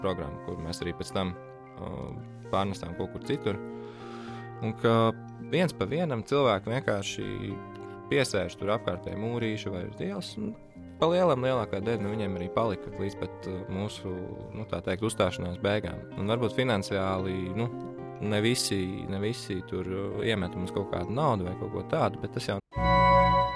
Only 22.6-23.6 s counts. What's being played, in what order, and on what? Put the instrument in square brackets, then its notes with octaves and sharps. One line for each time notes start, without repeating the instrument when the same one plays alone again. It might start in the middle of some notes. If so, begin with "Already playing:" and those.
[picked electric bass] B1 A#2 F3 [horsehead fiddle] C#5 F#5 [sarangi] B5